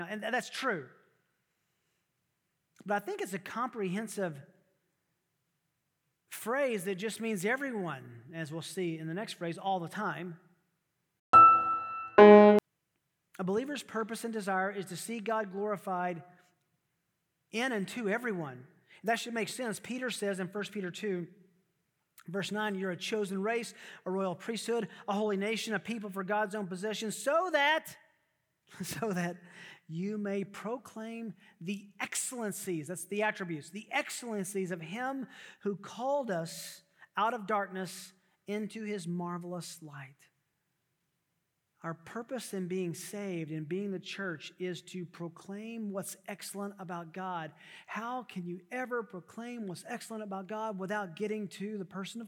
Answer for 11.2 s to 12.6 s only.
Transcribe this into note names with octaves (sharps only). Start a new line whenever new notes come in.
E6
G#3